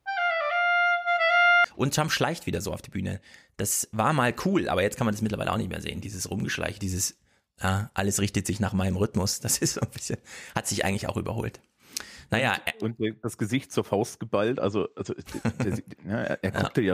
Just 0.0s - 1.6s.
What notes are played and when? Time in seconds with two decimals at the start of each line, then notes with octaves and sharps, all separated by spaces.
0.07 G5
0.17 F5
0.30 E5
0.41 D5
0.51 F5
1.06 F5
1.18 E5
1.30 F5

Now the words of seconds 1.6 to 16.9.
Und Trump schleicht wieder so auf die Bühne. Das war mal cool, aber jetzt kann man das mittlerweile auch nicht mehr sehen, dieses Rumgeschleich, dieses ja, alles richtet sich nach meinem Rhythmus. Das ist so ein bisschen, hat sich eigentlich auch überholt. Naja. Und das Gesicht zur Faust geballt, also, also der, der, ja, er, er guckte ja.